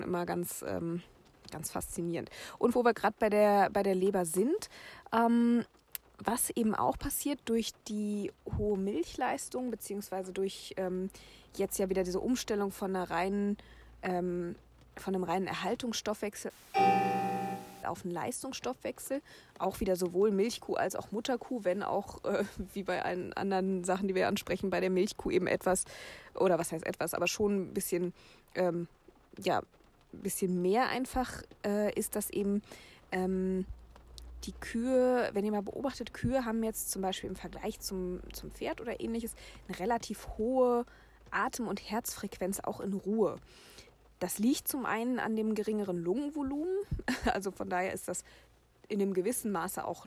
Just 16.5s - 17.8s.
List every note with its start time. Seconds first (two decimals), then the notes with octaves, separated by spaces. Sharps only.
16.74 B1 G2 G4 G#4 G5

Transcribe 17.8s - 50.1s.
auf einen Leistungsstoffwechsel. Auch wieder sowohl Milchkuh als auch Mutterkuh, wenn auch, äh, wie bei allen anderen Sachen, die wir ansprechen, bei der Milchkuh eben etwas, oder was heißt etwas, aber schon ein bisschen, ähm, ja, bisschen mehr einfach äh, ist, dass eben ähm, die Kühe, wenn ihr mal beobachtet, Kühe haben jetzt zum Beispiel im Vergleich zum, zum Pferd oder ähnliches eine relativ hohe Atem- und Herzfrequenz auch in Ruhe. Das liegt zum einen an dem geringeren Lungenvolumen, also von daher ist das in einem gewissen Maße auch